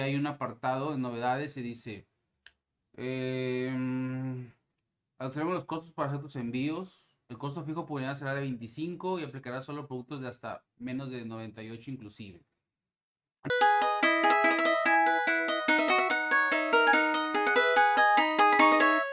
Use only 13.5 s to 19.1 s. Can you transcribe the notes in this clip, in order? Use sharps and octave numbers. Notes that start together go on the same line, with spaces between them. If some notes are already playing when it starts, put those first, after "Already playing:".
Already playing: B4
G#4
D#5
E4 D#5
G#4
E5
E4
D#5
E5
D#5
E4 G#5
B4
E4 F#5
D#5
D#4 F#5
E5
F#4 D#5
E5
D#4 F#5
C#5
D#4 E5
A#4
G#5
D#4 F#5
D#5
G#4
F#5
B4 E5
G#4 F#5
D#5 G#5
D#4 B5
G#4 D#6
B5
D#4 C#6
D#5
C#5 E5